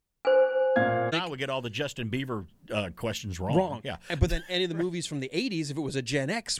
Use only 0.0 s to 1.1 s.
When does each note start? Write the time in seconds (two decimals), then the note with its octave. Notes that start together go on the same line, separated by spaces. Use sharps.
0.25 C5 G#5
0.76 A#2 F5 G#6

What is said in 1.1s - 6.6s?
you and I would get all the Justin Bieber uh, questions wrong. wrong. Yeah. But then any of the movies from the 80s, if it was a Gen X,